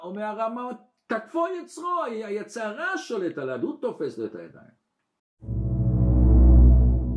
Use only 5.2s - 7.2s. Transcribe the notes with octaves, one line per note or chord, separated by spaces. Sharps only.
B1 A2